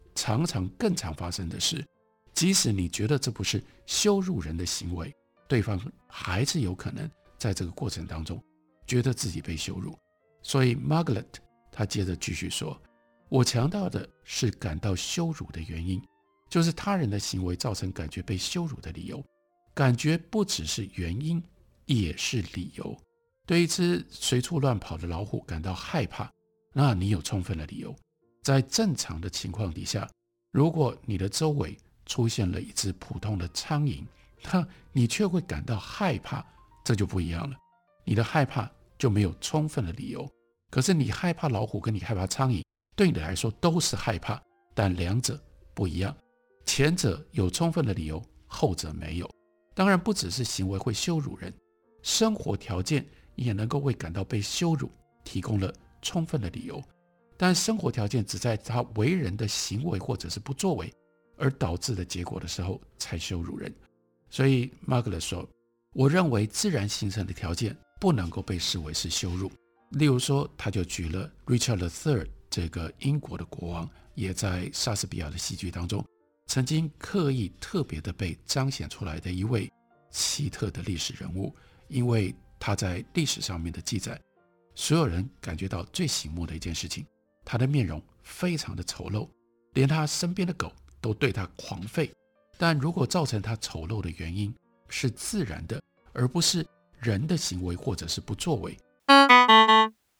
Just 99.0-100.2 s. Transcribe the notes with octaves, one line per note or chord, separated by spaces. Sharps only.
C#4
B3
A3
A3